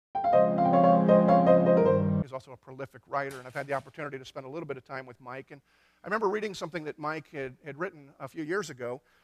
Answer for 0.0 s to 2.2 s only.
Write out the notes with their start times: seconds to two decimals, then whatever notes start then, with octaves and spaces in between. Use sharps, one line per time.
0.15 G5
0.24 F5
0.33 C#3 F3 G#3 C4 C5 D#5
0.58 F5
0.65 G5
0.73 C#5 F5
0.83 C#5 F5
1.08 C5 D#5
1.28 C#5 F5
1.46 C5 D#5
1.66 C5 D#5
1.77 A#4
1.85 G2 D#3 G3 C5